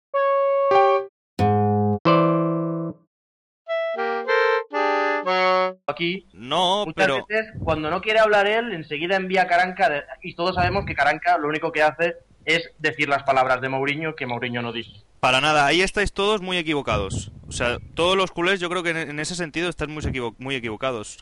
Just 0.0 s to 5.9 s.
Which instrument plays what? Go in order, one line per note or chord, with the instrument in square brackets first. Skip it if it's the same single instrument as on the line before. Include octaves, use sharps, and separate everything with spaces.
[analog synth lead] C#5
[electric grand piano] G4 G5
[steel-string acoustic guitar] G#2
[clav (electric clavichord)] E3 C5 D5
[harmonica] E5
A#3 G4
A4 A#4 C5
D4 G4 G#4
F#3 C#5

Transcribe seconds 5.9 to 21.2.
aquí, No, muchas pero... veces cuando no quiere hablar él, enseguida envía a Caranca, de- y todos sabemos que Caranca lo único que hace es decir las palabras de Mourinho que Mourinho no dice. Para nada, ahí estáis todos muy equivocados. O sea, todos los culés yo creo que en, ese sentido están muy, equivo- muy equivocados.